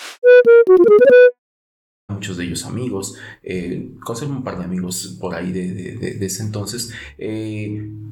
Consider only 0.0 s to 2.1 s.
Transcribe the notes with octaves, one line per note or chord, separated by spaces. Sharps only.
B4
A#4
F#4
F4
A#4
G#4
B4
C#5
B4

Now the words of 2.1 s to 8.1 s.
muchos de ellos amigos, eh, conservo un par de amigos por ahí de, ese entonces, eh,